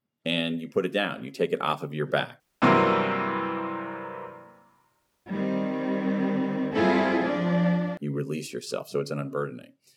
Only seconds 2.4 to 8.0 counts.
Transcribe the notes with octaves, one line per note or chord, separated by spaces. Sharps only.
G2 C3 E3 F#3 A#3 C4
D#3 G3 C4
G3 C4 E4 F4 G#4 A4
F3 D4 D5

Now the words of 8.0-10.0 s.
You release yourself. So it's an unburdening.